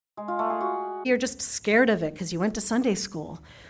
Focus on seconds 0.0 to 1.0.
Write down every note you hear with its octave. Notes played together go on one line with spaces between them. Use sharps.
G#3
F4
A3
G#4
F#4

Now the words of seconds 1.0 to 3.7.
you're just scared of it because you went to Sunday school,